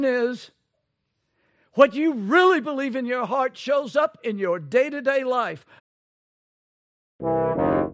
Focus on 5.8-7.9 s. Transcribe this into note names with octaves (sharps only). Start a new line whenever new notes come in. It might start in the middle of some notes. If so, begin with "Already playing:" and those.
C2 E3
F#1 D#2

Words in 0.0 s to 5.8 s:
is, what you really believe in your heart shows up in your day to day life,